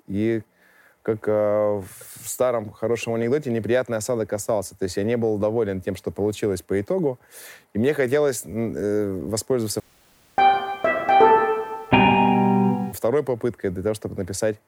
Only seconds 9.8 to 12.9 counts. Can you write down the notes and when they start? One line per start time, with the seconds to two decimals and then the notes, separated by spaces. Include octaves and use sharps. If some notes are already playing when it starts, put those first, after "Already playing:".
10.38 G5
10.84 E5
11.09 G5
11.20 A4
11.92 B2 G3 B3 G5 G#5 A#5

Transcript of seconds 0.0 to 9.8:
И как э, в старом хорошем анекдоте, неприятный осадок остался. То есть я не был доволен тем, что получилось по итогу. И мне хотелось э, воспользоваться